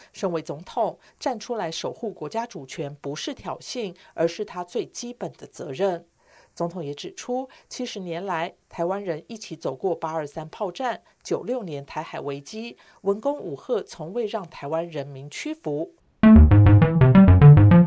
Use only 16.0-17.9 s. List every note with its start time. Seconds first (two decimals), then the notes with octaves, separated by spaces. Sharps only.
16.23 A3
16.36 D#2
16.51 G#2
16.66 G#2
16.82 E3
17.01 C3
17.15 G3
17.28 F#2
17.41 D3
17.57 G#2
17.71 F3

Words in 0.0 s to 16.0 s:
身为总统，站出来守护国家主权，不是挑衅，而是他最基本的责任。总统也指出，七十年来，台湾人一起走过八二三炮战、九六年台海危机，文攻武赫从未让台湾人民屈服。